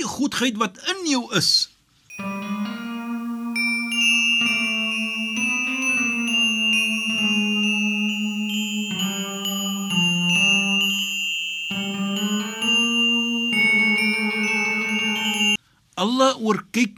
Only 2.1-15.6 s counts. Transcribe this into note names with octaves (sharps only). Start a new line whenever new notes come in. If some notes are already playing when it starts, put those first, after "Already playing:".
Already playing: D#7
G3
G#3
A#3
D7
F7
E7
A#3
A3 D7
D#7
B3 E7
C4
E7
B3
A#3
A3 F7
D#7
A3
G#3 F7
E7
F#7
G7
F#7
F#3
G3 F#7
F#7
F3 F7
E7
G3 F7
F#7
G7
F#7
G3 G7
G3
G#3 F#7
A3
A#3 F7
G#3 C#7
A3
G#3
A3
G#3
A3 D7
G#3
A3
G#3
A3
G#3
A3 E7
G#3
A3
G#3
A3
G#3 F7
A3
G#3
A3 G7
G#3 F#7
F7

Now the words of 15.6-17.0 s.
Allah oorkyk